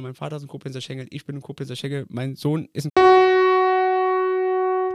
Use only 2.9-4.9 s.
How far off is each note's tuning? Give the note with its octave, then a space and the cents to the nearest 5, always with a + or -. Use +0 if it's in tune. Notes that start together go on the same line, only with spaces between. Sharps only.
F#4 +10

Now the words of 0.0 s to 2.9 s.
Mein Vater ist ein Koblenzer Schengel, ich bin ein Koblenzer Schengel, mein Sohn ist ein